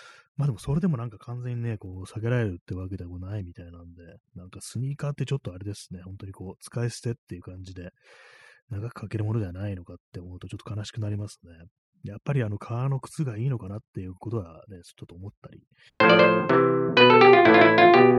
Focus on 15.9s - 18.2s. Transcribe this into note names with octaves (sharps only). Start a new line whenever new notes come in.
A2 F3 C5
D5
C5
C3 E3
B2 B4
A4
G4
F4
A2 E3 E4
F4
E4
F4
B2 G4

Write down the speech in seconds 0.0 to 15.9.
まあでもそれでもなんか完全にね、こう、避けられるってわけでもないみたいなんで、なんかスニーカーってちょっとあれですね、本当にこう、使い捨てっていう感じで、長くかけるものではないのかって思うとちょっと悲しくなりますね。やっぱりあの、革の靴がいいのかなっていうことはね、ちょっと思ったり